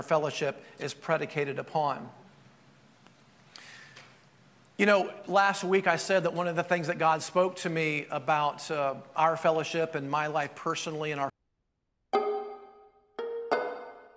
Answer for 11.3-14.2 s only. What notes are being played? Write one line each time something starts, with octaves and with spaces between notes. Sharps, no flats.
G#4 G5
A#4
B4 F5 A#5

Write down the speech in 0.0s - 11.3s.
fellowship is predicated upon. You know, last week I said that one of the things that God spoke to me about uh, our fellowship and my life personally and our